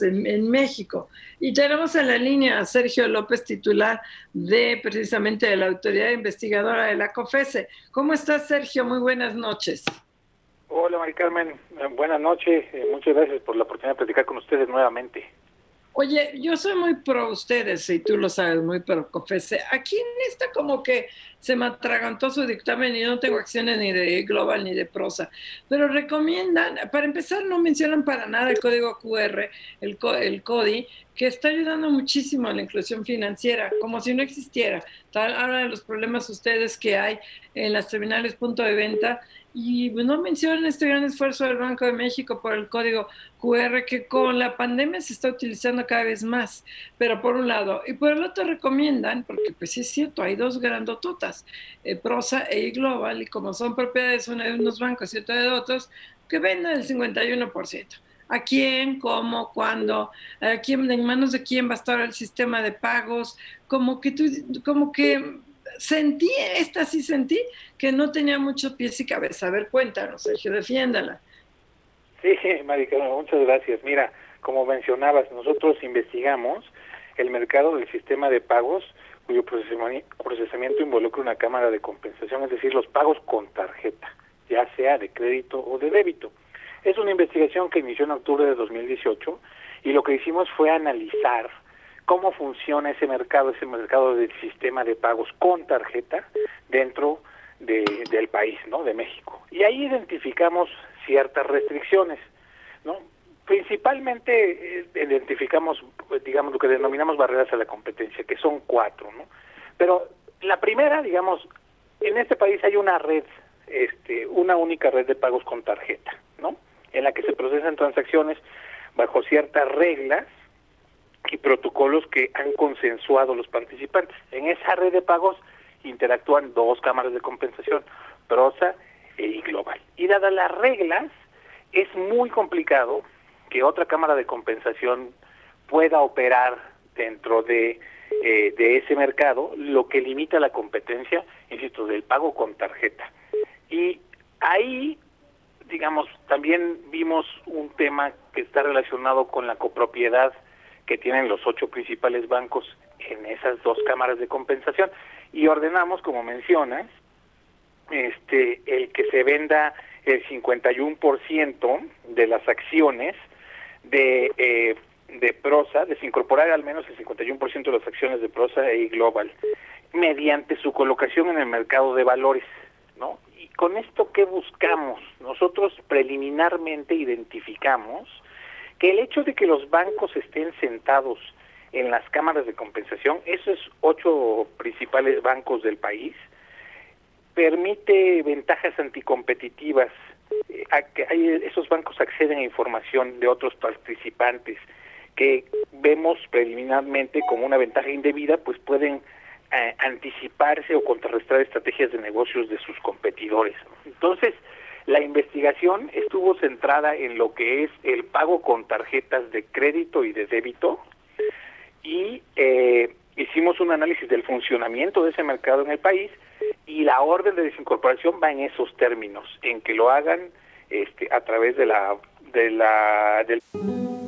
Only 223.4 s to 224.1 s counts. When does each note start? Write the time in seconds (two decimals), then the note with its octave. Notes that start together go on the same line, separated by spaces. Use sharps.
223.54 G#4
223.61 G3
223.68 B3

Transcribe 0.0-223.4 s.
en, México. Y tenemos en la línea a Sergio López, titular de precisamente de la autoridad investigadora de la COFESE. ¿Cómo estás, Sergio? Muy buenas noches. Hola, Mari Carmen. Eh, buenas noches. Eh, muchas gracias por la oportunidad de platicar con ustedes nuevamente. Oye, yo soy muy pro ustedes, y tú lo sabes, muy pro COFESE. Aquí en esta como que se me atragantó su dictamen y no tengo acciones ni de Global ni de Prosa, pero recomiendan, para empezar no mencionan para nada el código QR, el, el CODI, que está ayudando muchísimo a la inclusión financiera, como si no existiera. Tal, hablan de los problemas ustedes que hay en las terminales punto de venta y no mencionan este gran esfuerzo del Banco de México por el código QR que con la pandemia se está utilizando cada vez más, pero por un lado, y por el otro recomiendan, porque pues es cierto, hay dos grandototas, eh, Prosa e Global, y como son propiedades una de unos bancos y otra de otros, que venden el 51%. ¿A quién? ¿Cómo? ¿Cuándo? ¿A quién? ¿En manos de quién va a estar el sistema de pagos? Como que tú, como que sentí, esta sí sentí, que no tenía mucho pies y cabeza. A ver, cuéntanos, Sergio, defiéndala. Sí, Marica, muchas gracias. Mira, como mencionabas, nosotros investigamos el mercado del sistema de pagos cuyo procesamiento involucra una cámara de compensación, es decir, los pagos con tarjeta, ya sea de crédito o de débito. Es una investigación que inició en octubre de 2018 y lo que hicimos fue analizar cómo funciona ese mercado, ese mercado del sistema de pagos con tarjeta dentro del país, ¿no? De México. Y ahí identificamos ciertas restricciones, ¿no? Principalmente eh, identificamos, digamos, lo que denominamos barreras a la competencia, que son cuatro, ¿no? Pero la primera, digamos, en este país hay una red, este, una única red de pagos con tarjeta, ¿no? En la que se procesan transacciones bajo ciertas reglas y protocolos que han consensuado los participantes. En esa red de pagos interactúan dos cámaras de compensación, Prosa y Global. Y dadas las reglas, es muy complicado que otra cámara de compensación pueda operar dentro de, eh, de ese mercado, lo que limita la competencia, insisto, del pago con tarjeta. Y ahí, digamos, también vimos un tema que está relacionado con la copropiedad que tienen los ocho principales bancos en esas dos cámaras de compensación y ordenamos, como mencionas, este, el que se venda el 51% de las acciones de, eh, de Prosa, desincorporar al menos el 51% de las acciones de Prosa y Global, mediante su colocación en el mercado de valores, ¿no? Y con esto, ¿qué buscamos? Nosotros preliminarmente identificamos que el hecho de que los bancos estén sentados en las cámaras de compensación, esos ocho principales bancos del país, permite ventajas anticompetitivas. Eh, a que esos bancos acceden a información de otros participantes que vemos preliminarmente como una ventaja indebida, pues pueden eh, anticiparse o contrarrestar estrategias de negocios de sus competidores. Entonces, la investigación estuvo centrada en lo que es el pago con tarjetas de crédito y de débito y eh, hicimos un análisis del funcionamiento de ese mercado en el país y la orden de desincorporación va en esos términos, en que lo hagan este, a través de la, de la, del